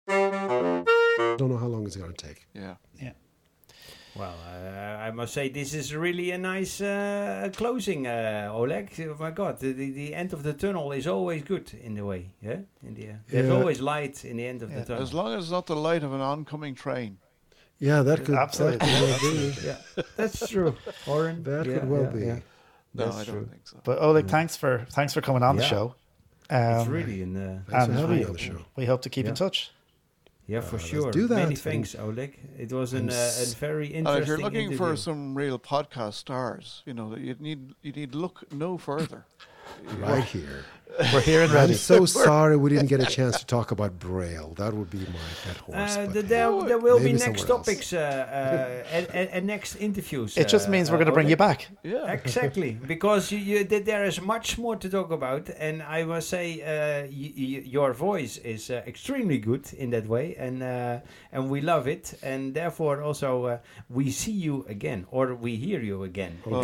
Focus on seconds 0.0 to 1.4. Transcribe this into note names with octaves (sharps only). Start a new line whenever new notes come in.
G3
G3
B2
F2
A#4
A#2